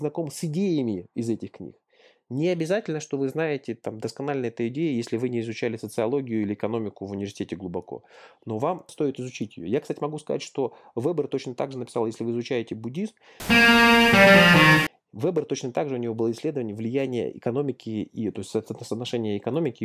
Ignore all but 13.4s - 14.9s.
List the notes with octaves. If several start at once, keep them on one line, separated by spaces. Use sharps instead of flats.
A#3
G3
G3
F3
D#3